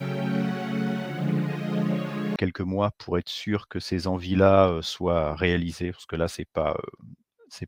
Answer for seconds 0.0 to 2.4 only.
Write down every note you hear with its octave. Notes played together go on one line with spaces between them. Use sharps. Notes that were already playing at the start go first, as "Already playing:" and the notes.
Already playing: C#3 F#3 A3 C#4 G5
F#5
D3 F3 G#3
D#5
C#5